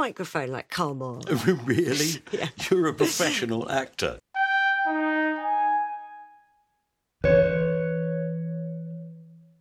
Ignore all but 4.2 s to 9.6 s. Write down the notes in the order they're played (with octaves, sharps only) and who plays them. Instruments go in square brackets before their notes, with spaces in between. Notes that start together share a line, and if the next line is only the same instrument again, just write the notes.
[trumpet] G5
D#4
G#5
[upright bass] E3 [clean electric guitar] B4 C#5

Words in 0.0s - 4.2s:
microphone." Like, come on, really? You're a professional actor.